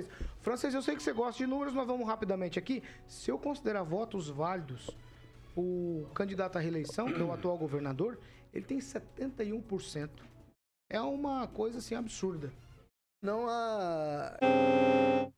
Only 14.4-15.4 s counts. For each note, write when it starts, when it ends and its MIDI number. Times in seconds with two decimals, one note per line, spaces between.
14.43 15.22 43
14.43 15.22 49
14.43 15.22 60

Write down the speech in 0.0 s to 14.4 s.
isso. Francês, eu sei que você gosta de números, nós vamos rapidamente aqui. Se eu considerar votos válidos, o candidato à reeleição, que é o atual governador, ele tem 71%. É uma coisa assim absurda. Não há.